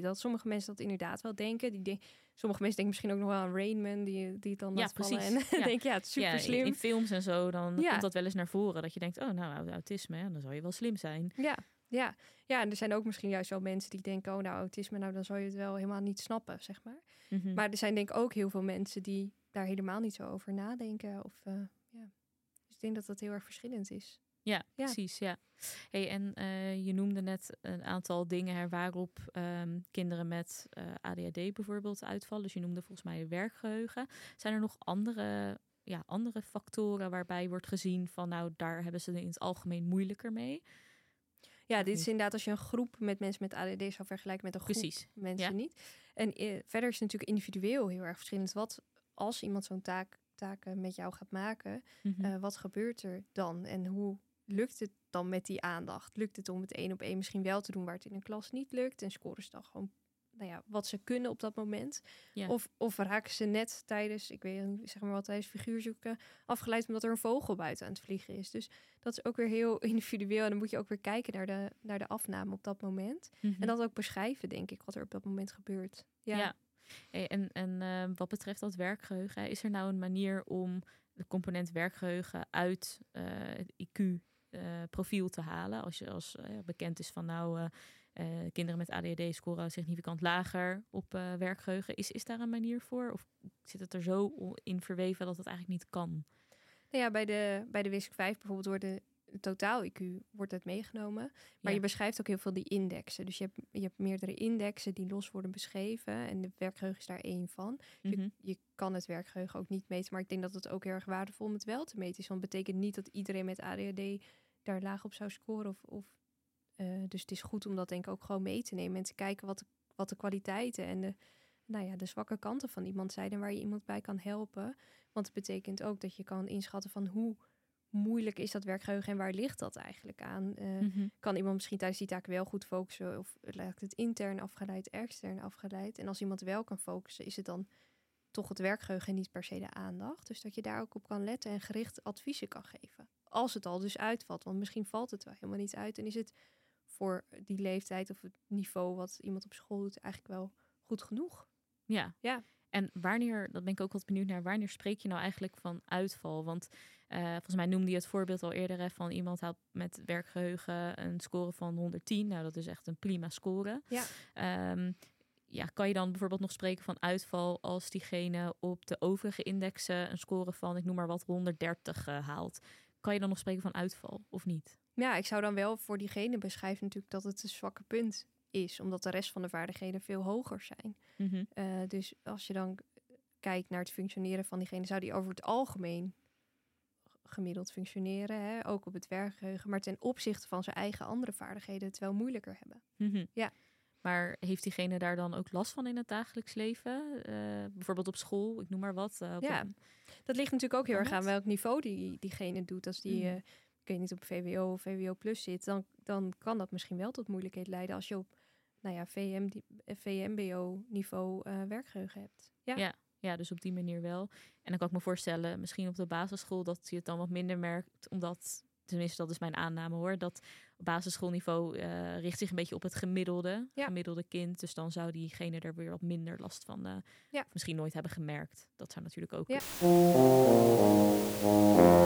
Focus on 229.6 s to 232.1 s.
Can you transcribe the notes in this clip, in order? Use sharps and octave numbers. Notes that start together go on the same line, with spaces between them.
F3
C3
A#2
G#2
G#2
F2